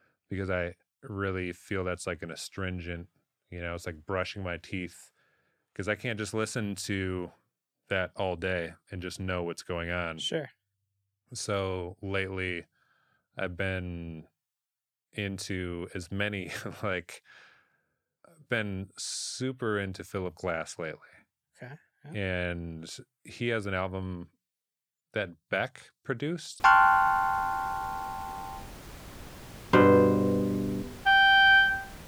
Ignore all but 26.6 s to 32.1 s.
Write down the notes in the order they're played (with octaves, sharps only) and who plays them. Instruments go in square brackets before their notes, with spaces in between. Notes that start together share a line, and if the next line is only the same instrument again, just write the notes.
[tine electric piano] G5 A5 C6 C#6 F6 F#6
[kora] G2 B2 C5
[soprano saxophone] G5